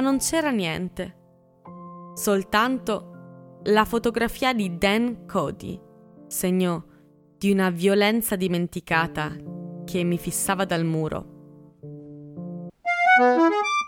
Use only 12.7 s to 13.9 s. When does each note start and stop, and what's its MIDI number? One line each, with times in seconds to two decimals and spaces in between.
12.86 13.05 77
13.06 13.17 78
13.18 13.37 59
13.37 13.48 64
13.50 13.61 68
13.63 13.80 86